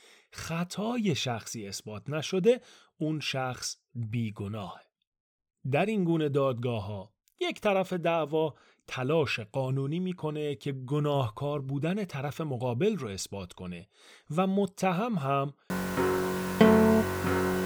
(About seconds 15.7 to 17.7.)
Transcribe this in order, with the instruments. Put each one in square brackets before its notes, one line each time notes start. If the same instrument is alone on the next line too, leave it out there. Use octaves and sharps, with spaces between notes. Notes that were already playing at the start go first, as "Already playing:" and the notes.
Already playing: [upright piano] F#1 F#2 F#3
F#1 F#2 F#3
[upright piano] F#1 F#2 F#3 [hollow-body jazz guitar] A3
[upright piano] F#1 F#2 F#3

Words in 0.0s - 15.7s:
خطای شخصی اثبات نشده اون شخص بیگناه. در این گونه دادگاه ها یک طرف دعوا تلاش قانونی می‌کنه که گناهکار بودن طرف مقابل رو اثبات کنه و متهم هم